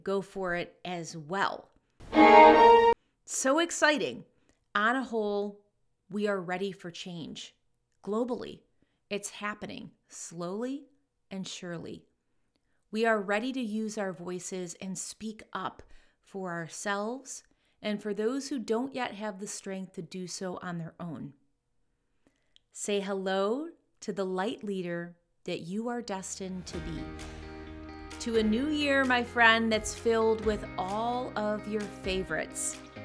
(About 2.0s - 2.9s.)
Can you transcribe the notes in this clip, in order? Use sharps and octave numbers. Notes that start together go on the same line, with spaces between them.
A3 A#3 D#4 G#4
A#4 A#5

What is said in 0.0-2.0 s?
go for it as well.